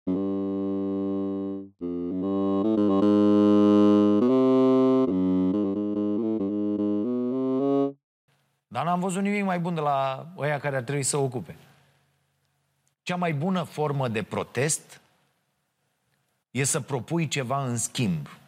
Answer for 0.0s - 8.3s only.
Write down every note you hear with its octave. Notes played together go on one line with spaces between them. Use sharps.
F#2
G2
F2
F#2
G2
A2
G#2
G2
G#2
B2
C3
F2
F#2
G#2
G2
G#2
G#2
A#2
A2
G2
G#2
G#2
B2
C3
C#3